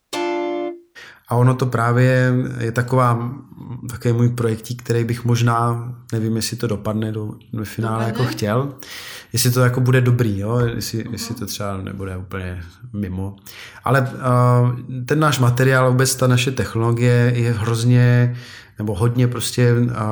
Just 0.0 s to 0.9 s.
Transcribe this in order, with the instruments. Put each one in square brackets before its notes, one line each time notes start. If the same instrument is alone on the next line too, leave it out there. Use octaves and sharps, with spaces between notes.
[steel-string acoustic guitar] G2 D4 F4 A4 A5